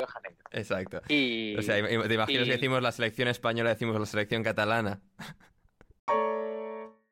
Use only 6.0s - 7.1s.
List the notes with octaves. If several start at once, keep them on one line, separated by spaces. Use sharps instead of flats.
A3 C#5 D5 A#5 C#6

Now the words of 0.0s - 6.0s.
de Janeiro. Exacto. Y, o sea, te imaginas que decimos la selección española, decimos la selección catalana.